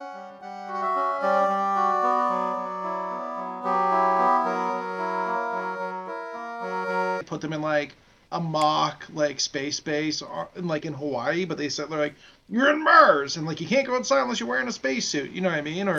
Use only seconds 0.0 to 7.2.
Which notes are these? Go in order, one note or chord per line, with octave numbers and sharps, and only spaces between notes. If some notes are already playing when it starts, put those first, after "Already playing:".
Already playing: C#4 F#5
G3
G3 F#5
F#4
F#5
E5
C#4
G3 D5
G3
F#4
B3
F#3
F#3
E4
B3
F#3
F#3 G4
E4
B3
F#3 A#4
F#3
E4
A#3
F#3
F#3
E4 A#4
A#3
F#3
F#3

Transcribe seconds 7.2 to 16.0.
put them in like a mock like space base or in like in Hawaii, but they said they're like you're in Mars and like you can't go outside unless you're wearing a spacesuit. You know what I mean? Or